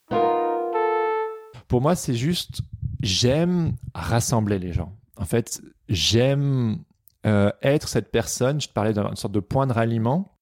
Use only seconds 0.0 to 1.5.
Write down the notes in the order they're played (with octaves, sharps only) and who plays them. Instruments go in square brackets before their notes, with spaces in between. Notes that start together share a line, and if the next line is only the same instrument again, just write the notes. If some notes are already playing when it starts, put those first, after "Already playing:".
[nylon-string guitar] B3 F4 A#4 [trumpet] D#4
[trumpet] A4